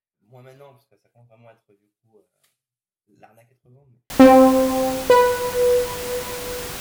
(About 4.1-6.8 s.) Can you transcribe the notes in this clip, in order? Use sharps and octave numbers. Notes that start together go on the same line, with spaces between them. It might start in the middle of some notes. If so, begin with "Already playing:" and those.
C4
B4